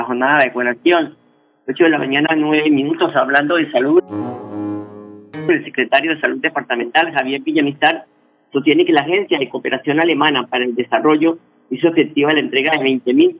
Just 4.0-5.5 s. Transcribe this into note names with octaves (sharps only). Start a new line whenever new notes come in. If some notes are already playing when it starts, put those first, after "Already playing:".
Already playing: F#3 C#4 G#4
G#2
B2
G#2
D#3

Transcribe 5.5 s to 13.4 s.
el secretario de Salud Departamental, Javier Villamizar, sostiene que la Agencia de Cooperación Alemana para el Desarrollo hizo efectiva la entrega de 20.000